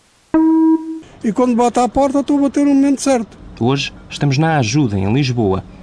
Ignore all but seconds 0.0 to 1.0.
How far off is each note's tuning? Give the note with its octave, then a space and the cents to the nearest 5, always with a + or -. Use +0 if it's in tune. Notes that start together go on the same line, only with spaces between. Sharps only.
E4 -45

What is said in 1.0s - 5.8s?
e quando bate à porta estou a bater no momento certo. Hoje estamos na ajuda em Lisboa.